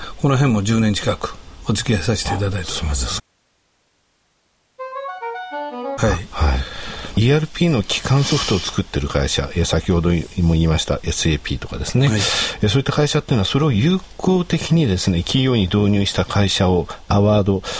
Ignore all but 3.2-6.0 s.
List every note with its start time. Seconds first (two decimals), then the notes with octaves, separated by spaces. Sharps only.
4.79 C5
4.95 C#5
5.08 F#5
5.22 A#4
5.34 F#5
5.52 D4
5.71 B3
5.83 C#4